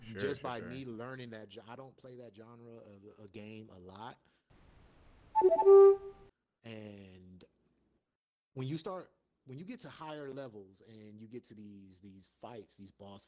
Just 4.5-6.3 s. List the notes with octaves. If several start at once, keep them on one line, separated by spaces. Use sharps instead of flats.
A5
F#4
E5
A5
G4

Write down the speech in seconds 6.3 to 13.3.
and when you start when you get to higher levels and you get to these these fights these boss